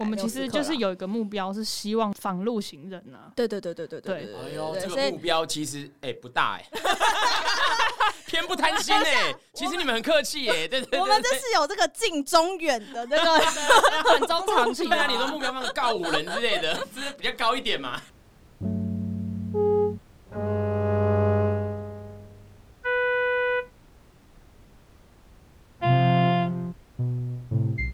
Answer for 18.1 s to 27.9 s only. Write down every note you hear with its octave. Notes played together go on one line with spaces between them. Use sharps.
G2 F#3 A3
G#4
G2 G#3
B4
C3 F3 F4
B2
A2 C3
B1 C7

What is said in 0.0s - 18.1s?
我们其实就是有一个目标，是希望访路行人呐。对对对对对对。哎呦，这个目标其实哎不大哎。偏不贪心哎， 其实你们很客气哎，对对。我们这是有这个近中远的这个短中长期。对啊，你的目标放告五人之类的， 是比较高一点嘛？